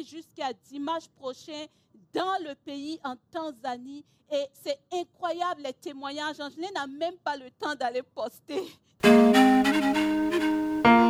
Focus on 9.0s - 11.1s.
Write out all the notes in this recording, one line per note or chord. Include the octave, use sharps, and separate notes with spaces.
G#3 A#3
C4
C#4
D#4
C#4
D#4
F4
D#4
A#3 F4